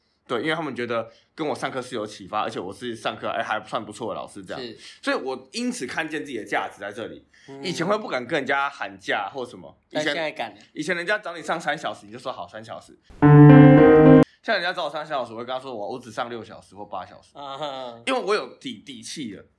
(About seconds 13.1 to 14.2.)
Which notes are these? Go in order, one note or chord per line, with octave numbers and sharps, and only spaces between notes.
D3
C4
D#3
C4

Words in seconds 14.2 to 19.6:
现在人家找我上三小时，我会跟他说我我只上六小时或八小时，因为我有底底气了，